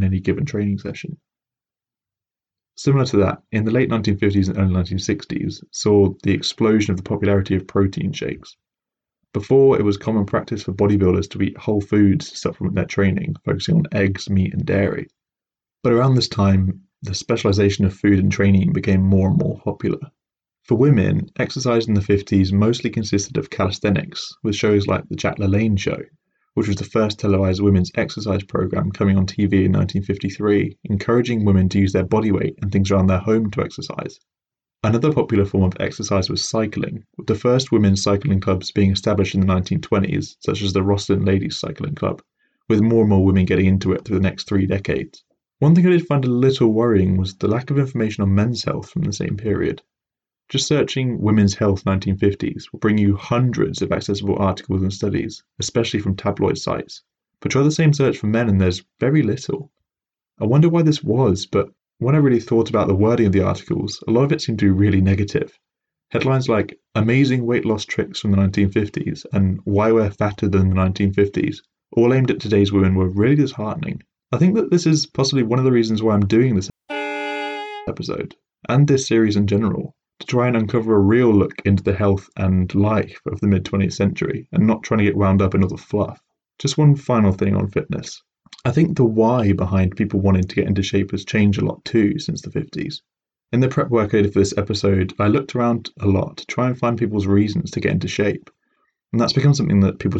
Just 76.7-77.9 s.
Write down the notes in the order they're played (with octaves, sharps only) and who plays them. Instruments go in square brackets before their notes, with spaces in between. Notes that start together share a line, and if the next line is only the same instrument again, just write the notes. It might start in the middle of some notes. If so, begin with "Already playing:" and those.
[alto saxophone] D4 [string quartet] G#4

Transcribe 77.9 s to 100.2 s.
episode, and this series in general, to try and uncover a real look into the health and life of the mid 20th century, and not trying to get wound up in all the fluff. Just one final thing on fitness. I think the why behind people wanting to get into shape has changed a lot too since the 50s. In the prep work I did for this episode, I looked around a lot to try and find people's reasons to get into shape. And that's become something that people